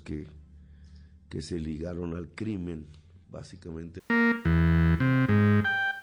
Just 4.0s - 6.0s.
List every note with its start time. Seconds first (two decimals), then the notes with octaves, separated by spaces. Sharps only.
4.10 A#3
4.45 E2
5.00 C3
5.29 G#2
5.65 G5